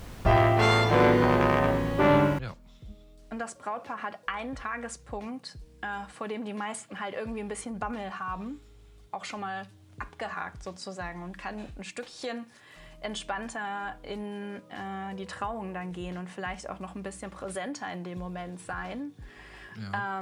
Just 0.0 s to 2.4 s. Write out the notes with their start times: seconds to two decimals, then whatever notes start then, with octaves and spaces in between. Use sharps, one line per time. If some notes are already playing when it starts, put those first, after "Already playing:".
0.25 A1 D#2 F4 G4 E5
0.56 E2 A3 F5
0.89 D3 D#3 F#3 B3 F4 B4
1.20 C#2
1.62 C#4
1.99 G#2 D3 G3 D4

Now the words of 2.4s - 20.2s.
ja. Und das Brautpaar hat einen Tagespunkt, äh, vor dem die meisten halt irgendwie ein bisschen Bammel haben, auch schon mal abgehakt sozusagen und kann ein Stückchen entspannter in äh, die Trauung dann gehen und vielleicht auch noch ein bisschen präsenter in dem Moment sein. Ja.